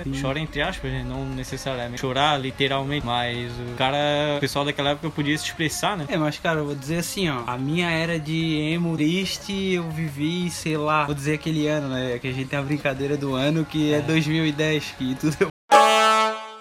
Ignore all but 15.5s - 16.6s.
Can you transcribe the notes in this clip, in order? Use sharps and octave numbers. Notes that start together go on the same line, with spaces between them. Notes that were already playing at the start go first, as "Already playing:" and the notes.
A3 C#5 D5 G#5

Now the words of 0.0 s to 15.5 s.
Sim. Chora entre aspas, né? Não necessariamente chorar, literalmente. Mas o cara, o pessoal daquela época podia se expressar, né? É, mas cara, eu vou dizer assim, ó. A minha era de emo triste, eu vivi, sei lá, vou dizer aquele ano, né? Que a gente tem a brincadeira do ano que é, é 2010, que tudo eu